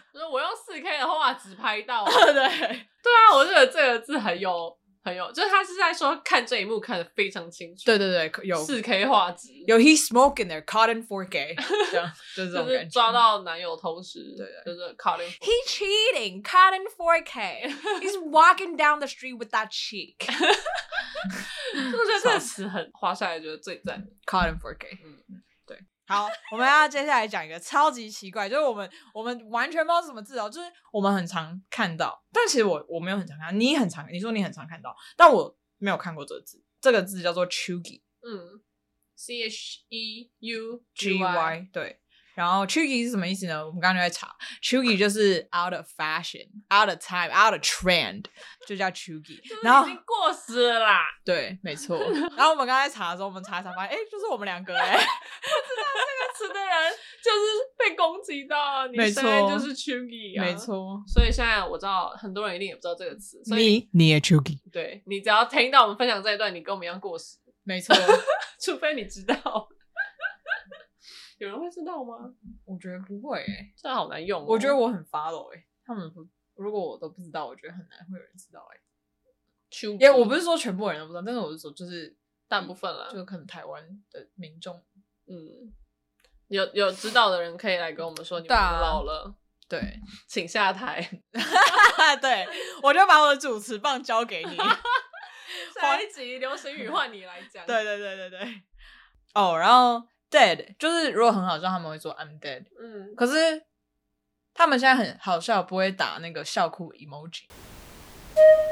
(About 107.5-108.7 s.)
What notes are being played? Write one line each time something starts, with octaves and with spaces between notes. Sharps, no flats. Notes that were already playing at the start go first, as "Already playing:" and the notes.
D#5